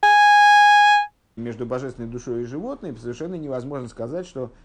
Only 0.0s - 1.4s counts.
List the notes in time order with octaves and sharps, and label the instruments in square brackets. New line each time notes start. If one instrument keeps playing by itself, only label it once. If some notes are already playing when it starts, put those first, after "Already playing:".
[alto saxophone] G#5